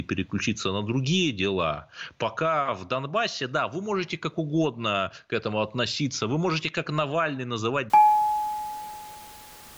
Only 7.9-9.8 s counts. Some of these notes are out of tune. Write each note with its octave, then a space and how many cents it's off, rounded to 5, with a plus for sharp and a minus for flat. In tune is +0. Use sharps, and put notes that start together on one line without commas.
G#5 +35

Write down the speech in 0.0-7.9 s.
и переключиться на другие дела, пока в Донбассе, да, вы можете как угодно к этому относиться, вы можете как Навальный называть